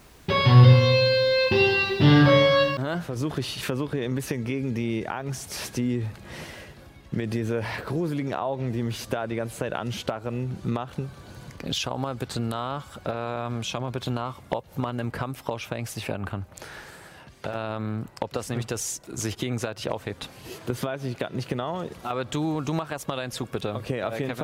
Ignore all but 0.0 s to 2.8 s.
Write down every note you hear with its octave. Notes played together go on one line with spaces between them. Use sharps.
C#5
B2
C5
G4
D3
C#5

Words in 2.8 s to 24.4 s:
versuche ich, ich versuche ein bisschen gegen die Angst, die mir diese gruseligen Augen, die mich da die ganze Zeit anstarren, machen. Schau mal bitte nach, ähm, schau mal bitte nach, ob man im Kampfrausch verängstigt werden kann. Ähm, ob das nämlich das sich gegenseitig aufhebt. Das weiß ich gar nicht genau. Aber du, du mach erstmal deinen Zug bitte. Okay, auf Äh, jeden Kevin,